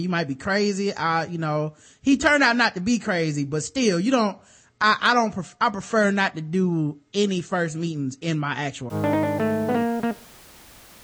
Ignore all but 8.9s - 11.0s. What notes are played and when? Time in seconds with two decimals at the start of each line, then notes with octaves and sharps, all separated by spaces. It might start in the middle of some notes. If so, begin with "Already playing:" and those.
Already playing: G#2 D#3
9.04 D4
9.13 D#4
9.23 D4
9.40 A3
9.69 B3
9.75 A#3
10.03 A#3